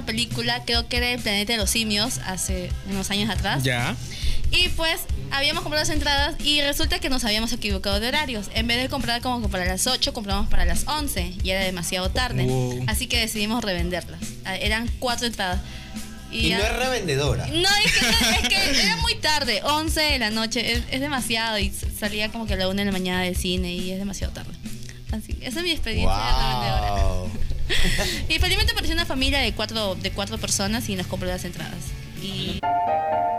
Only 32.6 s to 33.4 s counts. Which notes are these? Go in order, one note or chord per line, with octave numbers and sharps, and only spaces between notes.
F5 A5
D#5 G5
F5 A5